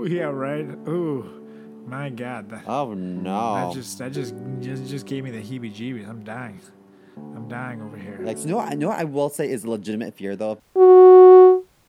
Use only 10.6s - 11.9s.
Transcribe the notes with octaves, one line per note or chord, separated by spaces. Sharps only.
F#4